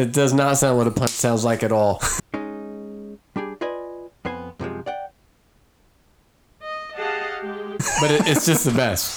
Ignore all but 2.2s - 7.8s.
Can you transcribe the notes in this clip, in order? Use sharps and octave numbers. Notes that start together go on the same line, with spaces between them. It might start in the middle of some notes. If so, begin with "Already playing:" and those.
G#3 C#4 D#4
G3 D4 G4 G#4
F4 B4 D5 D#5 G#5
F2 B3 C5 G#5
F#2 C3 F3 G#3
D5 F#5 G5
D#5
G4 G#4 D#5 F5 F#5 A5
G#3 G4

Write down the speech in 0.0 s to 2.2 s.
It does not sound what a punch sounds like at all.